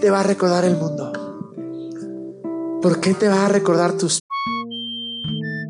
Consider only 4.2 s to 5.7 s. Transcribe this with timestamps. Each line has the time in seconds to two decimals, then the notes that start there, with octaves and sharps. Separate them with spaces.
4.31 C#6
4.46 A#3
4.71 G7
5.24 D#3 A3
5.42 A6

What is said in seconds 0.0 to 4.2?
te va a recordar el mundo? ¿Por qué te va a recordar tus